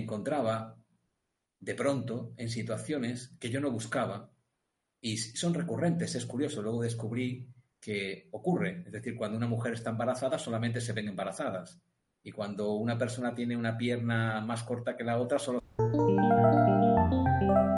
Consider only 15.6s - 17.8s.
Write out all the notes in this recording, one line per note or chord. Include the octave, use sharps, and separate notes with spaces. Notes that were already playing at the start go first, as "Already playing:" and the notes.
A#2 A4
D4
A#4
G3
A#3 G5
F5
A#2
E5
D4 F5
G3
A#3
F2 A5
C4
C3 G5
G3
D5
E5